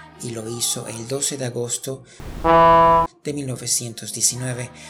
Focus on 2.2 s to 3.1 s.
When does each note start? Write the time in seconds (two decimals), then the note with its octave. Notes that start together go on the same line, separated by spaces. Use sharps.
2.45 E3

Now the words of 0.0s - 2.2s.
y lo hizo el 12 de agosto